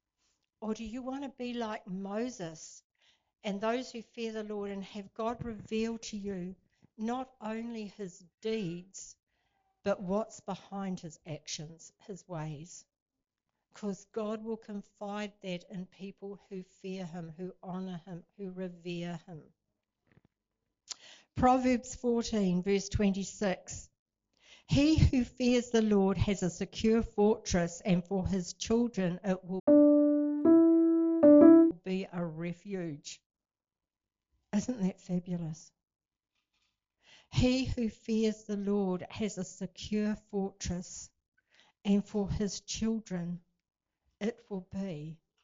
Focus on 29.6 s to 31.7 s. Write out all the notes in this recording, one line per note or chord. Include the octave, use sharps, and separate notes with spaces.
D4
E4
D4
E4